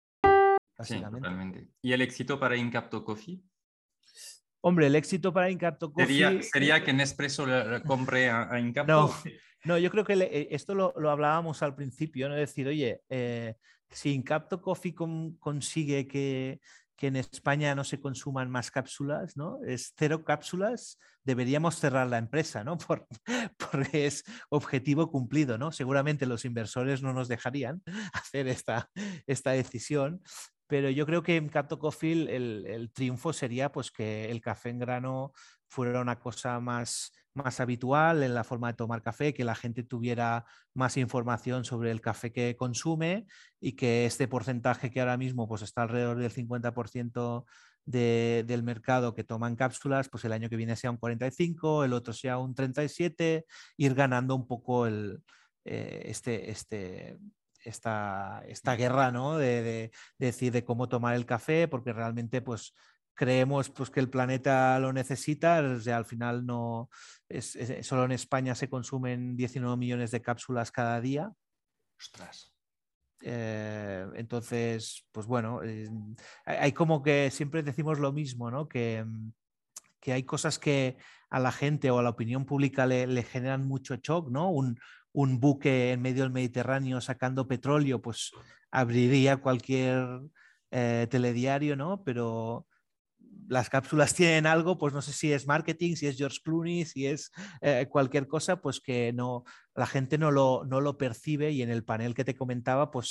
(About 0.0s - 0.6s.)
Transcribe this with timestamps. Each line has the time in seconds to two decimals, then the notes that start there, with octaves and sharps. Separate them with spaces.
0.24 G4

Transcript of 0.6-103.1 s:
Básicamente. ¿Y el éxito para Incapto Coffee? Hombre, el éxito para Incapto Coffee... ¿Sería, que Nespresso le, compre a, Incapto? No, no, yo creo que eh, esto lo, hablábamos al principio, ¿no? Es decir, oye, eh, si Incapto Coffee consigue que, en España no se consuman más cápsulas, ¿no? Es cero cápsulas, deberíamos cerrar la empresa, ¿no? Por, porque es objetivo cumplido, ¿no? Seguramente los inversores no nos dejarían hacer esta, esta decisión, pero yo creo que en Capto Coffee el, triunfo sería pues que el café en grano fuera una cosa más, más habitual en la forma de tomar café, que la gente tuviera más información sobre el café que consume y que este porcentaje que ahora mismo pues, está alrededor del 50% del mercado que toman cápsulas, pues el año que viene sea un 45, el otro sea un 37, ir ganando un poco el, eh, este, este, esta, esta guerra ¿no? de, de, decir de cómo tomar el café, porque realmente pues creemos pues, que el planeta lo necesita, al final no es, solo en España se consumen 19 millones de cápsulas cada día. Ostras. Eh, entonces, pues bueno, eh, hay como que siempre decimos lo mismo, ¿no? Que, que, hay cosas que a la gente o a la opinión pública le, le generan mucho shock, ¿no? Un, un, buque en medio del Mediterráneo sacando petróleo, pues abriría cualquier eh, telediario, ¿no? Pero las cápsulas tienen algo, pues no sé si es marketing, si es George Clooney, si es eh, cualquier cosa, pues que no, la gente no lo, no lo percibe y en el panel que te comentaba, pues